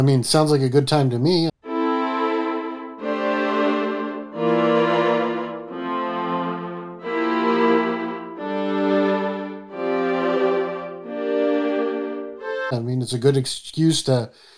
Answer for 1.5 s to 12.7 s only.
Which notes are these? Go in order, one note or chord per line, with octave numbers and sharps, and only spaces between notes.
C4 E4 A4
A3 D4 G4 C5
E3 A#3 F4 A#4 D5
F3 A3 C4
F3 A#3 E4 G4
G3 D4 A4
F3 C4 G4 D5
A#3 D4 G4
A4 C5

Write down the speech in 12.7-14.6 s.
I mean, it's a good excuse to.